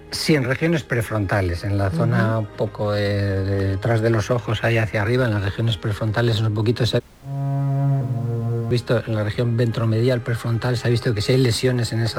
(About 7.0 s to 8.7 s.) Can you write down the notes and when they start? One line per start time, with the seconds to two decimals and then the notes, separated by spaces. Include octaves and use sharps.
7.25 C#3
8.08 A#2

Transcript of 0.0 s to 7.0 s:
Sí, en regiones prefrontales, en la zona un poco eh, detrás de los ojos, ahí hacia arriba, en las regiones prefrontales, un poquito se ha